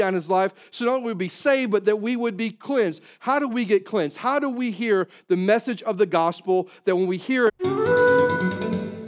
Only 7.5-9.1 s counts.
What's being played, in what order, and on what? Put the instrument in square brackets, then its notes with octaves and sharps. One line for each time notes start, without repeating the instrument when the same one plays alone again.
[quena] F#4
[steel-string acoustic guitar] C#3
[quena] G4
A4
[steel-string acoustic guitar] E3 [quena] B4
[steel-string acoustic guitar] D3
C#3
D3
E3
F#3
G3
A3
G3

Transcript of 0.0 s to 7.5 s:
down his life so not only would be saved, but that we would be cleansed. How do we get cleansed? How do we hear the message of the gospel that when we hear